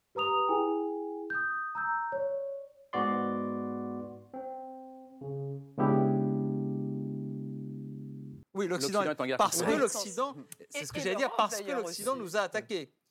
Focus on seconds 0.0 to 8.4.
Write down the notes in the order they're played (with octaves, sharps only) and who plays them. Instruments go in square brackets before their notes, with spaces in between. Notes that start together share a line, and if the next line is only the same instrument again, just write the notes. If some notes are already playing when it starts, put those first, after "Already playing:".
[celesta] G4 B4 A#5 D#6 F7
E4 G#4 G5 G#5
D#6 G6
A#5 E6 G6
C#5 D5
[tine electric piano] G#2 B3 F#4 D5 C6
C4
C#3
[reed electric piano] C#3 G#3 B3 D4 E4 G4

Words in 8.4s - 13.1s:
Oui, l'Occident est en guerre parce que l'Occident, c'est ce que j'allais dire, parce que l'Occident nous a attaqués,